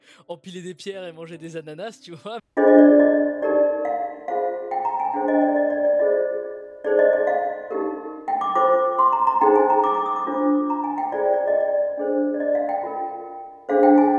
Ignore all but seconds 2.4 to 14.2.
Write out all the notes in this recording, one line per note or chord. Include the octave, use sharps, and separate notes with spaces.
D4 F4 G#4 C5 D#5
D#5
D5
D#5
D#4 G4 A#4 D5
F5
F4 G#4 C5 F5
G5
A#5
G#5
D4 G#4 C5 G5
D#5
D5
D#5
D5
D5
F4 G#4 C5 D#5
D#4 G#4 C5 D5
D#5
D#5
F5
D#4 G4 A#4
G5
D6
F4 C5 D6
C6
A#5
A#5
D#4 G#4 C5 G5
G#5
A#5
D6
D6
D#6
D6
D4 F4 C5
A#5
G#5
G5
F4 G#4 C5 D5
D5
D#5
D5
D4 G#4 C5
D5
D#5
F5
G5
F4 A#4
D4 G#4 C5 F5
G5
G#5